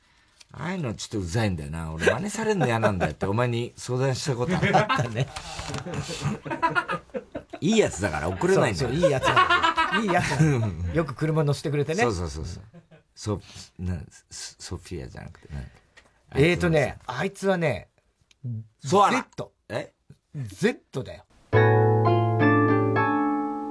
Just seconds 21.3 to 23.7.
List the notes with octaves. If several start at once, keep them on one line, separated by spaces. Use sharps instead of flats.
A2 B3 F#4 A4 G#5 A#6
F4 F5 C6
A3 C#4 D4 D6 A6 E7
D4 G4
G#5 A5 C#6 E6 A6